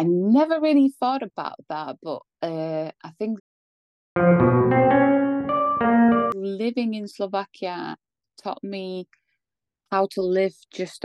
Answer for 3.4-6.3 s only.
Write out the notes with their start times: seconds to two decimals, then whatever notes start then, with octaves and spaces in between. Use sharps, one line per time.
4.16 F3
4.40 B2
4.71 C4
4.91 C#4
5.49 D5
5.81 A#3
6.12 D5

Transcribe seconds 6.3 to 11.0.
living in Slovakia taught me how to live just